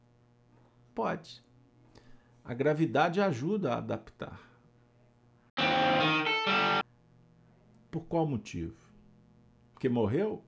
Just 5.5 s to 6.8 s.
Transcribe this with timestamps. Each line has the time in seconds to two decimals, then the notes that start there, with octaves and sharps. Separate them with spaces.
5.58 D#2 C4
6.00 D#3
6.27 A4
6.46 G3 A4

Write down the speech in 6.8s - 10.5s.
Por qual motivo? Porque morreu?